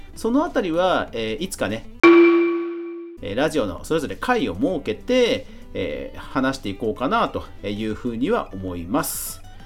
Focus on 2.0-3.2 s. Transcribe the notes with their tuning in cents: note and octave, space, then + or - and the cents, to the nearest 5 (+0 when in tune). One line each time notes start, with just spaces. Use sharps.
F4 -45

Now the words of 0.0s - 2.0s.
そのあたりは、えー、いつかね、